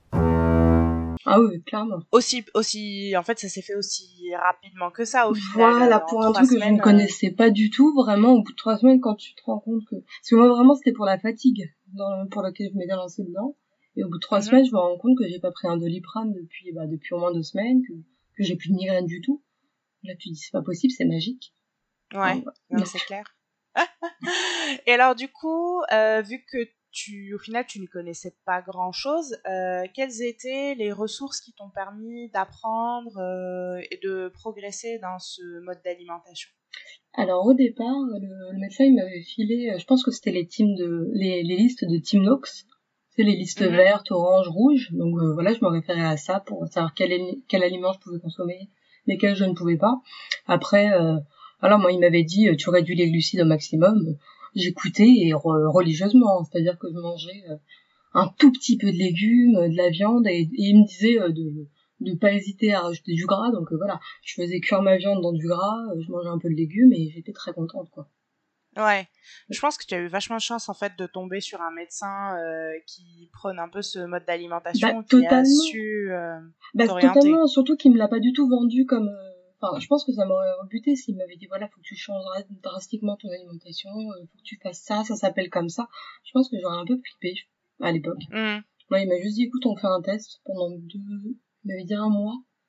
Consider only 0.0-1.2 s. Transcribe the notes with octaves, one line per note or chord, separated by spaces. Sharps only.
E2